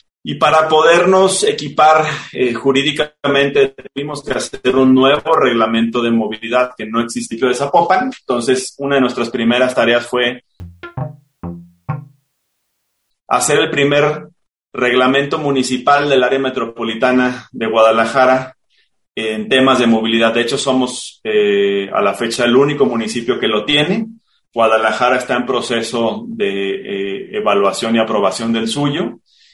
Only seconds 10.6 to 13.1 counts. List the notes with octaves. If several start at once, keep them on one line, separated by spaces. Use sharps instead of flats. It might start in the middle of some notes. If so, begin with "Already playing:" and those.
Already playing: F2
F4
C3 D#3
F2
C3 D#3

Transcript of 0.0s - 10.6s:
Y para podernos equipar eh, jurídicamente tuvimos que hacer un nuevo reglamento de movilidad que no existía de Zapopan. Entonces, una de nuestras primeras tareas fue